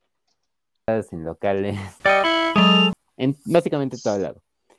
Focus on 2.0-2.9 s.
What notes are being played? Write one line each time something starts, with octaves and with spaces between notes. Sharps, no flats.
G3 D5 D#5 C#7
E4 B5 C#7
F#3 G#3 G#4 A4 D#5 F7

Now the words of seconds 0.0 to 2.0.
locales,